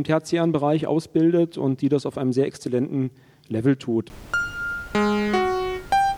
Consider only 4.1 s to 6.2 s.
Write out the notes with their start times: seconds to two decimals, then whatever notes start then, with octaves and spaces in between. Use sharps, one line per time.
4.34 F6
4.95 G#3
5.33 F#4
5.92 G5